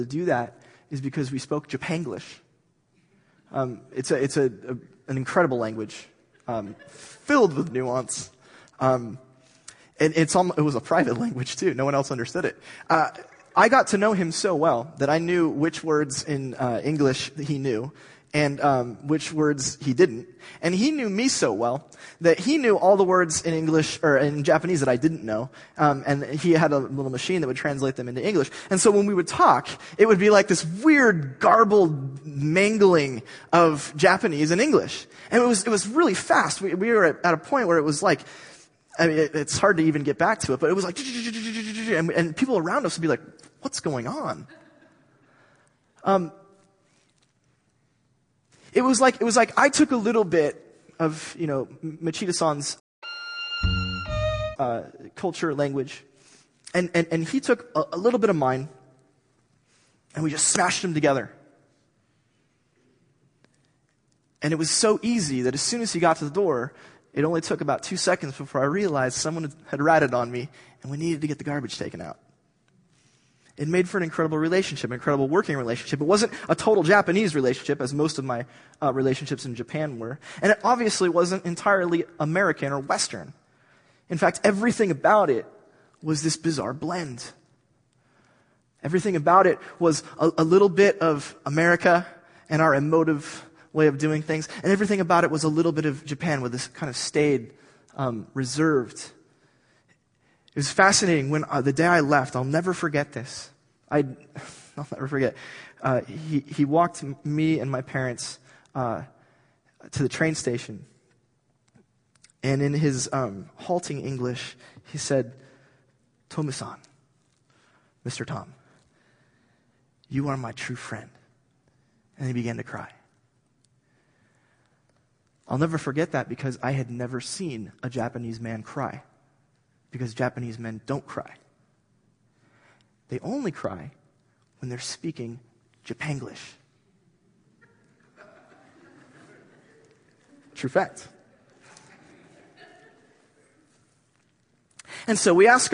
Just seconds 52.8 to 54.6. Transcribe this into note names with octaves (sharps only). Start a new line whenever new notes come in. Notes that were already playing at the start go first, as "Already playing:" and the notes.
F6
F#2
B1 G#2 D#5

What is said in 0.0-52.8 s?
do that is because we spoke Japanglish. Um, it's a, it's a, a, an incredible language, um, filled with nuance. Um, and it's it was a private language too. No one else understood it. Uh, I got to know him so well that I knew which words in uh, English he knew and um, which words he didn't. And he knew me so well that he knew all the words in English or in Japanese that I didn't know. Um, and he had a little machine that would translate them into English. And so when we would talk, it would be like this weird, garbled mangling of Japanese and English. And it was it was really fast. We, we were at, at a point where it was like. I mean, it, it's hard to even get back to it, but it was like, and, and people around us would be like, what's going on? Um, it was like, it was like I took a little bit of, you know, Machida-san's